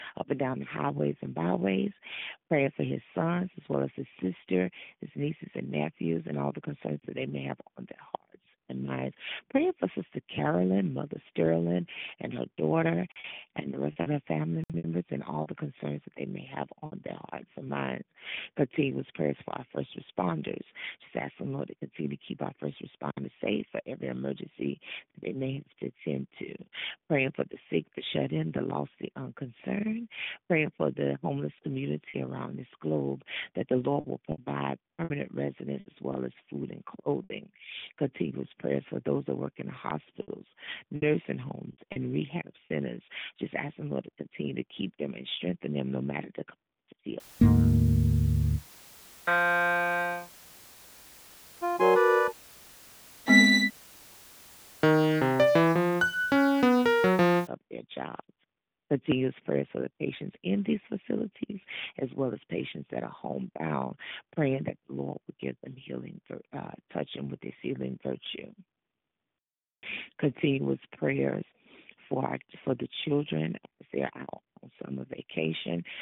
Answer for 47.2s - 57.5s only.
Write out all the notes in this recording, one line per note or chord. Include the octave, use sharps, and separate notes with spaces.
D2 G#2 A#3
F3
F4
F#3 F#4 A#4 D5 G#5 C6
B4 D5 A5
G#3 B3 C4 B6
D#3
C3
D5
E3
F3
F#6
C#4
B3
A#4
F#3
F3